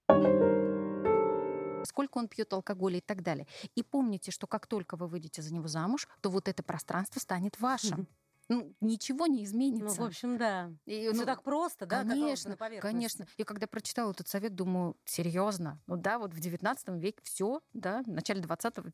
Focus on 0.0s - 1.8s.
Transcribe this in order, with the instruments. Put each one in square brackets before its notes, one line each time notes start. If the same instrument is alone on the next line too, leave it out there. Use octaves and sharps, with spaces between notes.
[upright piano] G2 D#3 G3 C#5
C5
A#4
A4